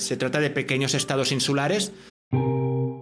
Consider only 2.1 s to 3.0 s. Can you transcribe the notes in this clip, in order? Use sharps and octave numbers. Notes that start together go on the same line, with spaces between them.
C3 G4 A#4 G#5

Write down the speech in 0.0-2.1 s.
Se trata de pequeños estados insulares